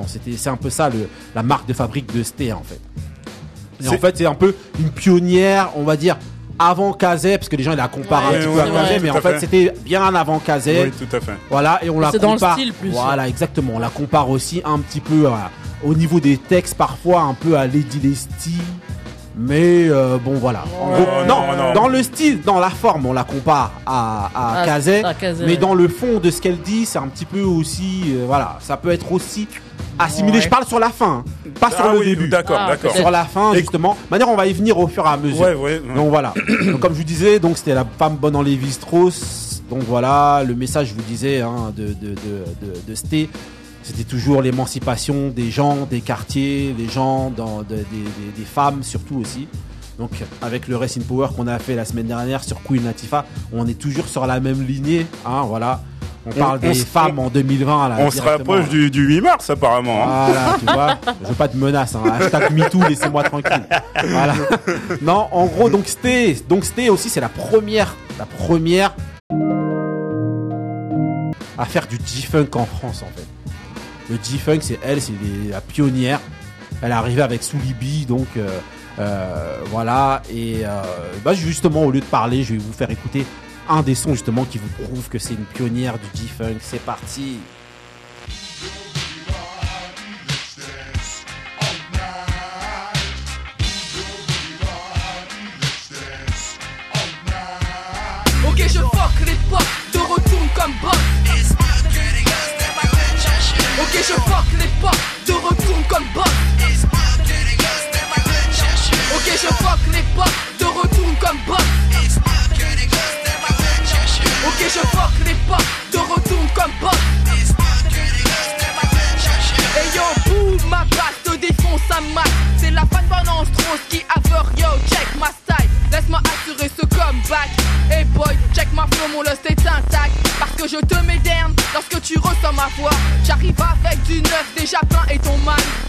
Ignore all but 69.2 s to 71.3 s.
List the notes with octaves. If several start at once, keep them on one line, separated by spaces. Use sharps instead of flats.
D#3 G3 A#3 D#4 F5
D#5
C5
A#4
D#5
A#2 G3 D#4
F5
D#3 C4 D#4 F5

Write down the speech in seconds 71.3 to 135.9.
à faire du G-Funk en France, en fait. Le G-Funk, c'est elle, c'est la pionnière. Elle est arrivée avec Soulibi, donc euh, euh, voilà. Et euh, bah, justement, au lieu de parler, je vais vous faire écouter un des sons justement qui vous prouve que c'est une pionnière du G-Funk. C'est parti. Ok, je fuck l'époque, te retourne comme Bob. Ok, je fuck l'époque, te retourne comme Bob. Ok, je fuck l'époque, te retourne comme. Hey yo, boum, ma basse te défonce à mat. C'est la fan en Strauss qui aveur, yo, check ma style. Laisse-moi assurer ce comeback. Hey boy, check ma flow, mon lust est intact. Parce que je te mets lorsque tu ressens ma voix. J'arrive avec du neuf, déjà plein et ton mal.